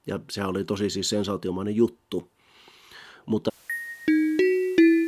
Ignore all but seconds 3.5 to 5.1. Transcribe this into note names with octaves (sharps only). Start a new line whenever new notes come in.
A#6
D#4
F#4
E4